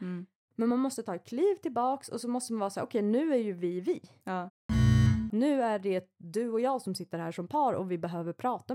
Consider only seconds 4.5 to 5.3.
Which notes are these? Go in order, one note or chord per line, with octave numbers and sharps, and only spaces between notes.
C2 G2 B2 A3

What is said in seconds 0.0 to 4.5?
Mm. Men man måste ta ett kliv tillbaks och så måste man vara så okej okay, nu är ju vi vi. Ja.